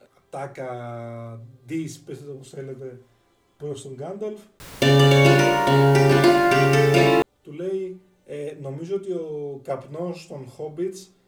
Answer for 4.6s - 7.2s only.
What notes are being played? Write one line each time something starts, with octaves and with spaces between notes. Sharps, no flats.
C#3 D5
D5
C#5
G3 D4 F4
A#4
C#3
G4
G3 D4 F4
F4
C#3 G4
A4
G3 C#4 E4 F4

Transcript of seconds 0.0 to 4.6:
τάκα ντύς, πέστε το όπως θέλετε, προς τον Γκάνταλφ,